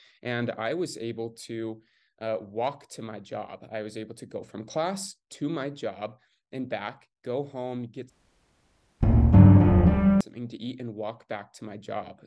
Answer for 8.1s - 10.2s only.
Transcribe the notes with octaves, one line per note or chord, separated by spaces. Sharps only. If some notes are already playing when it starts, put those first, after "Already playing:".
G#1 D2 A#2
G2 C#3 F#3 D4
D1 F2 F3
G3